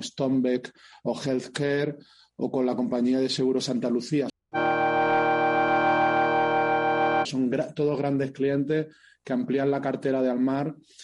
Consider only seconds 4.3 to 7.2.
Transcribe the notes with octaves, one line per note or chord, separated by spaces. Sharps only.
A#2 D#3 G5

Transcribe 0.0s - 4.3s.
Stonebeck o Healthcare, o con la compañía de seguros Santa Lucía.